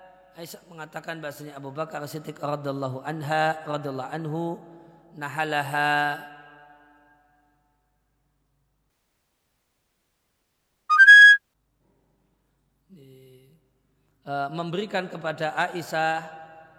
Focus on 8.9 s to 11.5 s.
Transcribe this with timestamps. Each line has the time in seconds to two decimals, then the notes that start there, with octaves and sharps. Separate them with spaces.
10.89 D#6
10.98 G6
11.06 G#6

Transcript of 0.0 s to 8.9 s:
Aisyah mengatakan bahasanya Abu Bakar Siddiq radhiyallahu anha radhiyallahu anhu nahalaha